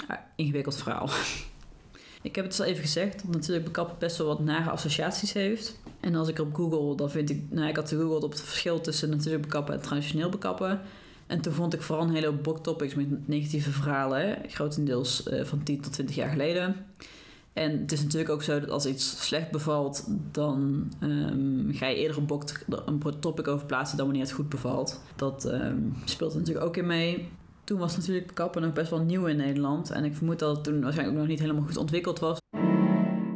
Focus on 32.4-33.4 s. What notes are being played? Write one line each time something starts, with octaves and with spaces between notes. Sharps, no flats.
D#3 F#3 G3 A3 C4 E4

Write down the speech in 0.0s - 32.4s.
ingewikkeld verhaal. Ik heb het al even gezegd, dat natuurlijk bekappen best wel wat nare associaties heeft. En als ik op Google, dan vind ik... Nou, ik had gegoogeld op het verschil tussen natuurlijk bekappen en traditioneel bekappen. En toen vond ik vooral een hele hoop met negatieve verhalen. Grotendeels uh, van 10 tot 20 jaar geleden. En het is natuurlijk ook zo dat als iets slecht bevalt, dan um, ga je eerder een, bok, een topic over plaatsen dan wanneer het goed bevalt. Dat um, speelt er natuurlijk ook in mee toen was natuurlijk kappen nog best wel nieuw in Nederland. En ik vermoed dat het toen waarschijnlijk ook nog niet helemaal goed ontwikkeld was.